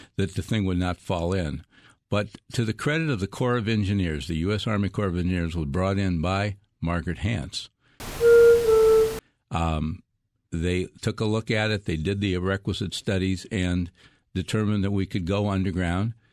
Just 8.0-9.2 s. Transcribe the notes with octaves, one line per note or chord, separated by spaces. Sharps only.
A#4
A4